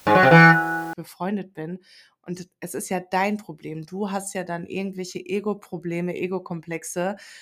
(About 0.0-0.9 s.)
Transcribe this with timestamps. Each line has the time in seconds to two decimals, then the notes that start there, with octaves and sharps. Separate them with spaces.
0.07 G#2
0.15 F#3
0.23 C3
0.31 E3